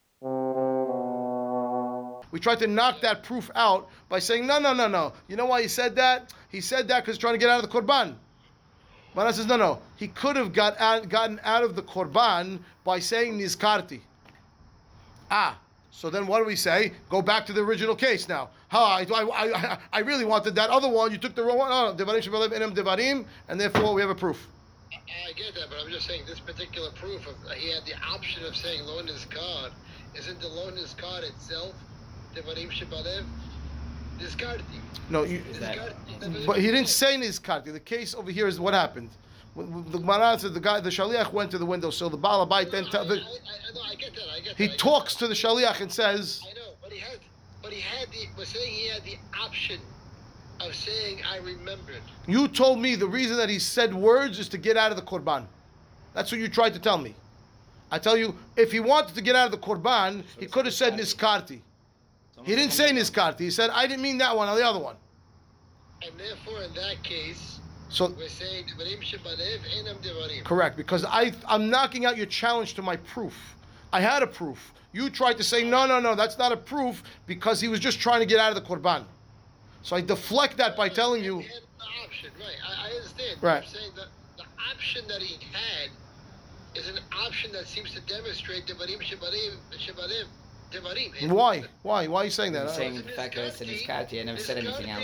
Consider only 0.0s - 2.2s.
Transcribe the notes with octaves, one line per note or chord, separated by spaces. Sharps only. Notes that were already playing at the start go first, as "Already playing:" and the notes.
C3
C3
B2